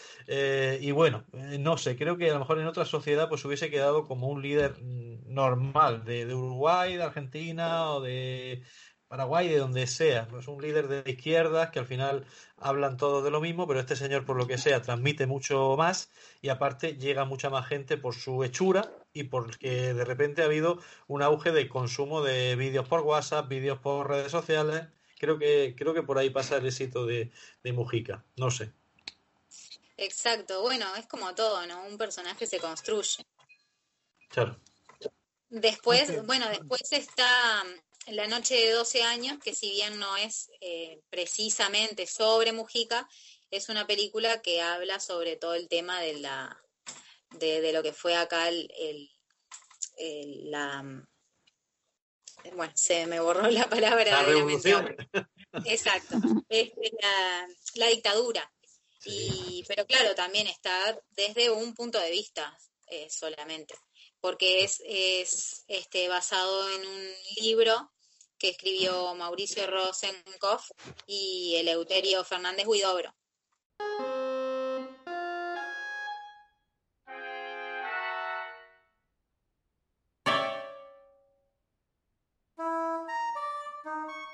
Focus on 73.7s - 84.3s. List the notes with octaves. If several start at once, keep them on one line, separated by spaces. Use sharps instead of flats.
G#4
C4
F4
G#5
C4 F4 G#4 G5
F#4 A#4 E5 F#5 A5
C#5 D5 E5 G5
E4
A#5
D5
D#4
C#6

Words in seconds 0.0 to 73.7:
Eh, y bueno, eh, no sé, creo que a lo mejor en otra sociedad pues hubiese quedado como un líder normal, de, Uruguay, de Argentina o de Paraguay, de donde sea. Pues un líder de izquierdas que al final hablan todos de lo mismo, pero este señor, por lo que sea, transmite mucho más y aparte llega mucha más gente por su hechura y porque de repente ha habido un auge de consumo de vídeos por WhatsApp, vídeos por redes sociales. Creo que, creo que por ahí pasa el éxito de Mujica. No sé. Exacto, bueno, es como todo, ¿no? Un personaje se construye. Claro. Después, bueno, después está mm, La Noche de 12 años, que si bien no es eh, precisamente sobre Mujica, es una película que habla sobre todo el tema de la de, de lo que fue acá el, el- el- la mm, bueno, se me borró la palabra La de la mente revolución. Exacto, este, la, la dictadura. Y, pero claro, también está desde un punto de vista eh, solamente, porque es, es este, basado en un libro que escribió Mauricio Rosenkopf y Eleuterio Fernández Huidobro.